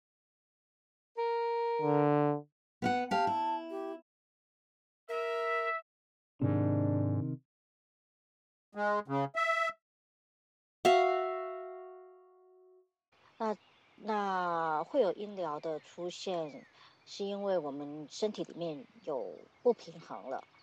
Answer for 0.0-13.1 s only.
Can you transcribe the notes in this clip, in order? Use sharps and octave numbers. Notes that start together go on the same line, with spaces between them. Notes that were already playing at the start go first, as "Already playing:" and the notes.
A#4
D3
B3 F5 F#5
G4 F5 A5
E4
G4
A#4 E5
G#2 C3 D#3 D4
G#3
C#3
E5
F#4 E5 F5